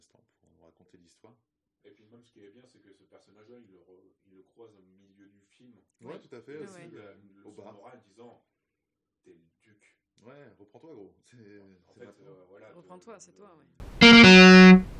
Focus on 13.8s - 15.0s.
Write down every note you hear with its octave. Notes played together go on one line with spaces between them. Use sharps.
A#3
A#3
F#3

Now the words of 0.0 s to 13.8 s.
instant pour nous raconter l'histoire. Et puis même ce qui est bien, c'est que ce personnage-là, il le, re- il le croise au milieu du film. Ouais, Oui. tout à fait. Ouais, aussi, ouais. Euh, une au bar. morale disant T'es le duc. Ouais, reprends-toi, gros. C'est En c'est fait, euh, voilà. Reprends-toi, ne- c'est toi, ouais.